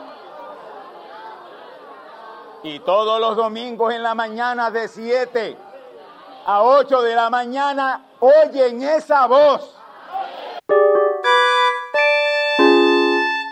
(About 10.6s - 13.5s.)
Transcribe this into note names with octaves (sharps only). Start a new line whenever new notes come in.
G4 G#4 D5
F#4
B4 D6 G#6
D5 A5 D7
C#4 F4 G#4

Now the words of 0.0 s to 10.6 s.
Y todos los domingos en la mañana de 7 a 8 de la mañana oyen esa voz.